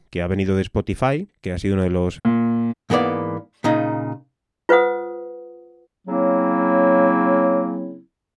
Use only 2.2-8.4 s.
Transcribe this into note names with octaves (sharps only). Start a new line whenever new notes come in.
A#2
G#2 E3 A#3 B3 D5
A#2 C#3 D#4
F4 B4 C5 F#5 D#6
C#3 F#3 A#3 C4 E4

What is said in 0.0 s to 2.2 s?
que ha venido de Spotify, que ha sido uno de los...